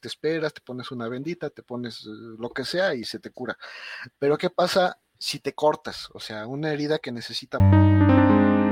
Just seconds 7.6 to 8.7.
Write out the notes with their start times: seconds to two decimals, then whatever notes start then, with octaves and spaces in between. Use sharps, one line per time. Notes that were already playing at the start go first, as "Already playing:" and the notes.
Already playing: G2
7.72 D#4
8.01 D4
8.09 C4
8.17 D4
8.30 G#3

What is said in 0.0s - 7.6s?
Te esperas, te pones una bendita, te pones eh, lo que sea y se te cura. Pero ¿qué pasa si te cortas? O sea, una herida que necesita